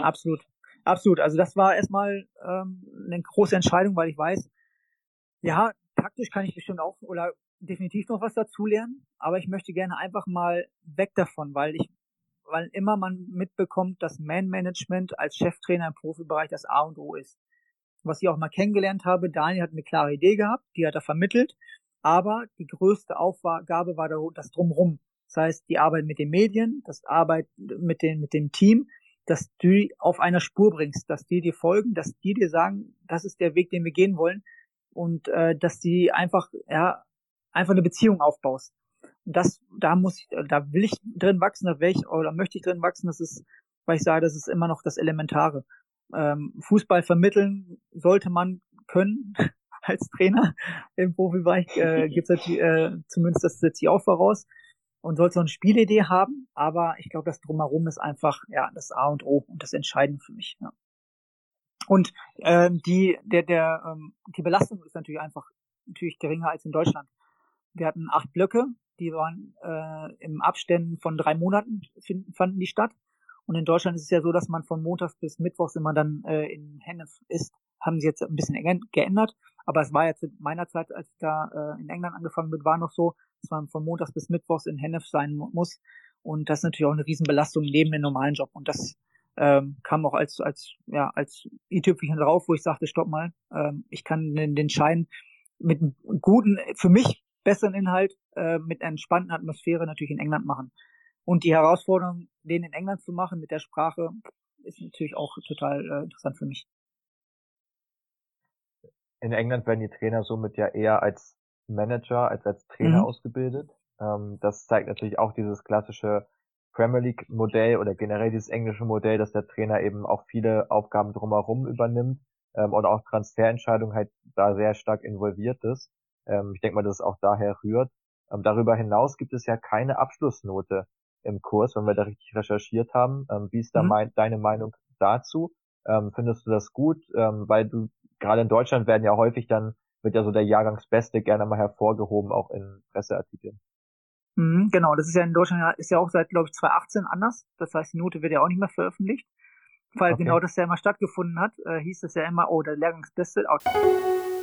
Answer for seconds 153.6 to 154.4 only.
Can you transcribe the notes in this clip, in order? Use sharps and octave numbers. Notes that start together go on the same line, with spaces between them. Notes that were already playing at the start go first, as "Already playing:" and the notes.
F#5
G#4
F#4